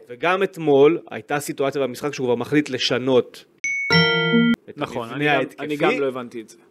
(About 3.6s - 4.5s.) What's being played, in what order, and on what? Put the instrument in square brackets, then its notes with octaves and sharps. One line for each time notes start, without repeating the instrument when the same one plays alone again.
[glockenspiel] C#7
[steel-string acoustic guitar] E3 F3 F4 [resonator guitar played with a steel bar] A#4 [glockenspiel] F6 B6 G7
[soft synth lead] A#3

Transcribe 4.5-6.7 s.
את נכון, המבנה ההתקפי, אני גם לא הבנתי את זה.